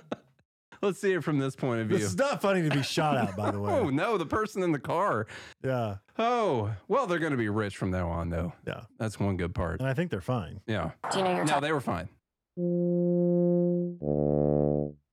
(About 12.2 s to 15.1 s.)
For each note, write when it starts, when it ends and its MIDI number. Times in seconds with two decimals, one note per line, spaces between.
12.58 13.92 53
14.02 14.85 38